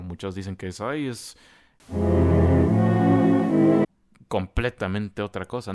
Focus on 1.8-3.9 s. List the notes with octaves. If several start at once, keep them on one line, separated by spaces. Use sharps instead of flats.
F2 C3 E3 G#3
A2 F3 A3 C#4 F#4
D#3 G#3 C4 E4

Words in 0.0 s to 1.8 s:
muchos dicen que es, ay, es